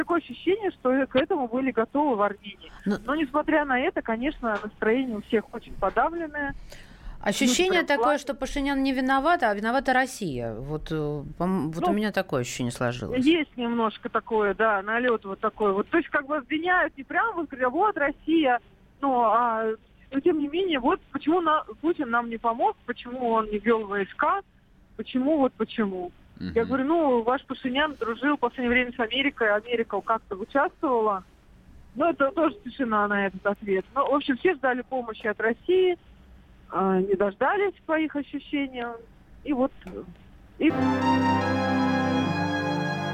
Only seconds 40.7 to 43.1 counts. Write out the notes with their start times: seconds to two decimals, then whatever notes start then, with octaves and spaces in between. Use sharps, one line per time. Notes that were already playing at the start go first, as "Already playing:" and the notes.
Already playing: G2 E3 G3 C4
40.81 A5
41.01 A#5
41.21 A#5
41.41 G#5
42.20 G2 D3 F3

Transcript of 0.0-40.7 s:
такое ощущение, что к этому были готовы в Армении. Ну- Но несмотря на это, конечно, настроение у всех очень подавленное. Ощущение Ну, такое, что Пашинян не виноват, а виновата Россия. Вот, э, пом- вот Ну, у меня такое ощущение сложилось. Есть немножко такое, да, налет вот такой вот. То есть как бы обвиняют не прям вот говорят, вот Россия, ну, а но тем не менее, вот почему на, Путин нам не помог, почему он не вел войска, почему вот почему. Мгм. Я говорю, ну, ваш Пашинян дружил в последнее время с Америкой, Америка как-то участвовала. Ну, это тоже тишина на этот ответ. Ну, в общем, все ждали помощи от России, не дождались, по их ощущениям. И вот, э, и